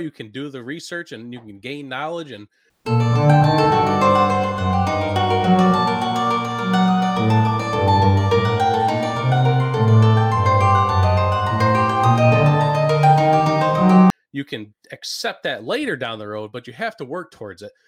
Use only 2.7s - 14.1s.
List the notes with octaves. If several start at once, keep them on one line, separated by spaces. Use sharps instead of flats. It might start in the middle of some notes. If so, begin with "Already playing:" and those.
A#2 A4
D5
D3 A4
G5
D#3 A5
A4
G2 F#4
D5
C5
F#5
C5
C6
F#2 F#5
G4
G2 D#4
A#4
F#4
A#4
F#3 F#4
D5
A#2 A5
A#4
F#4
D5
A#4
D5
F#3 A#4
F#5
D#6
D5
A2 A#4
A5
D6
D5
G2 A4
A5
G2 A#4
D5
A2 A#4
F#5
G5
A4
A#2 D#4
D5
C3 A#4
F#5
A#4
C6
A2 A4
D5
A4
G5
G2 C6
C5
G4
F#5
F#2 A5
D#5
G2 C5
F#5
A2 A#5
C5
G4
G5
A#2 D#6
D#5
D3 A4
A5
A#5
D#5
D3 A#4
G5
D#3 D#4
G4
D#3 D#4
C5
F#3 D#5
G4